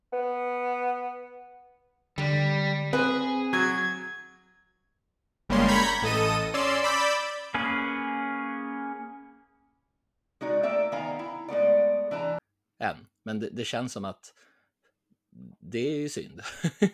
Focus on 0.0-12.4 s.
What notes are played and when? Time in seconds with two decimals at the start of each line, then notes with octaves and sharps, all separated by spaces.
0.13 B3
2.18 D3 G3
2.93 C4 G#4 B4
3.53 F#3 G#6
5.49 G1 G3 G#3 A#3 C#4 C6
5.68 A#5 B5 C#6 G6 G#6 B6
6.02 A1 A4 D#5 D#7
6.54 C#4 D5 C6 E6
6.83 D5 B5 D6 E6 G6
7.54 A#3 C#4 G#4 B4
10.41 G#3 D#4 F#4 D5
10.63 A3 A#3 A4 D5 E5 G5
10.92 D#3 B3 F5 G#5 A#5
11.19 E4
11.48 G#3 A3 B3 D5
12.11 E3 D4 B4 A5 A#5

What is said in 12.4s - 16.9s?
Än. Men det, det känns som att det är ju synd.